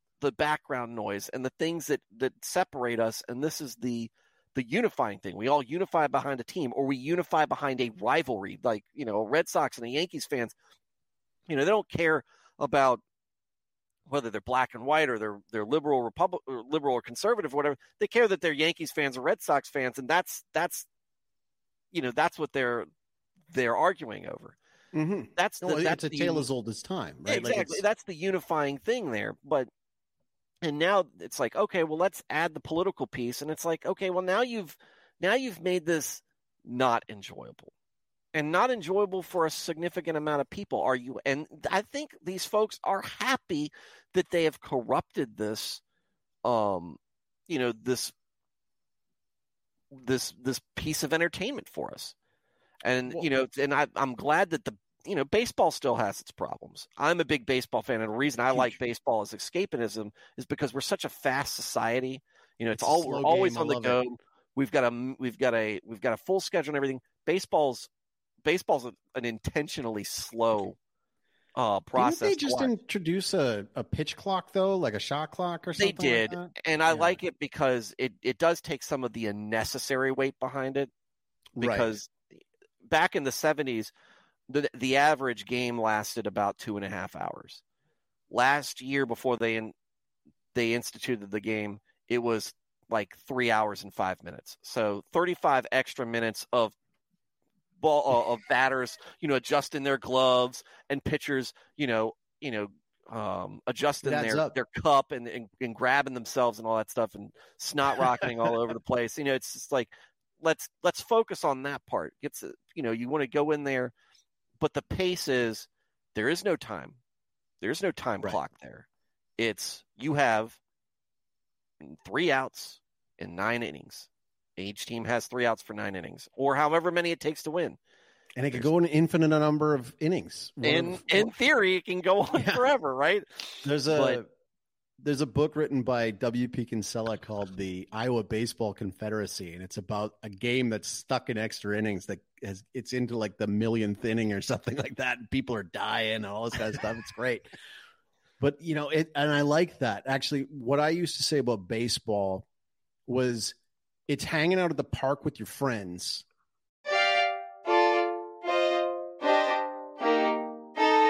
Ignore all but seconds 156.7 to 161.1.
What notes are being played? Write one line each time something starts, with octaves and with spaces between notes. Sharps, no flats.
G4 D5 F5
F4 A4 D5
F4 C5 D#5
D4 G4 C5 D#5
A#3 D#4 G4
D#4 A4 D#5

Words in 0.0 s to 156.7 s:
the background noise and the things that that separate us, and this is the the unifying thing. We all unify behind a team, or we unify behind a rivalry, like you know, Red Sox and the Yankees fans. You know, they don't care about whether they're black and white or they're they're liberal republic or liberal or conservative or whatever they care that they're yankees fans or red sox fans and that's that's you know that's what they're they're arguing over Mm-hmm. that's the, No, that's it's a the, tale as old as time, right? Like exactly it's- that's the unifying thing there but and now it's like okay well let's add the political piece and it's like okay well now you've now you've made this not enjoyable and not enjoyable for a significant amount of people are you? And i think these folks are happy that they have corrupted this um you know this this this piece of entertainment for us. And Well- you know and I, i'm glad that the you know baseball still has its problems. I'm a big baseball fan and the reason i like baseball as escapism is because we're such a fast society. You know it's, It's all we're always game. On the go it. we've got a we've got a we've got a full schedule and everything. Baseball's baseball's an intentionally slow uh process Didn't they just watch. introduce a, a pitch clock though, like a shot clock or something? They did, like and I Yeah. like it because it it does take some of the unnecessary weight behind it because back in the 70s the the average game lasted about two and a half hours last year before they in, they instituted the game it was like three hours and five minutes. So 35 extra minutes of ball uh, of batters, you know, adjusting their gloves and pitchers, you know, you know, um, adjusting their up. their cup and, and, and grabbing themselves and all that stuff and snot rocketing all over the place. You know, it's just like let's let's focus on that part. Gets you know, you want to go in there, but the pace is there is no time. There's no time right. clock there. It's you have three outs in nine innings. Each team has three outs for nine innings, or however many it takes to win. And it could go an infinite number of innings. In in theory, it can go on yeah. forever, right? There's a but, there's a book written by W.P. Kinsella called the Iowa Baseball Confederacy, and it's about a game that's stuck in extra innings that has it's into like the millionth inning or something like that, and people are dying and all this kind of stuff. It's great. But you know, it and I like that. Actually, what I used to say about baseball was it's hanging out at the park with your friends,